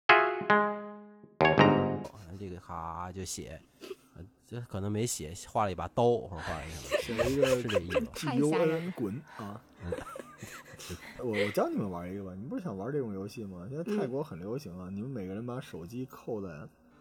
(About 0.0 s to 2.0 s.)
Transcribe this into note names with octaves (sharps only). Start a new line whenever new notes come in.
F4 F#4 G#4 E5
G#3
D#2 C#5
G1 G#2 A#5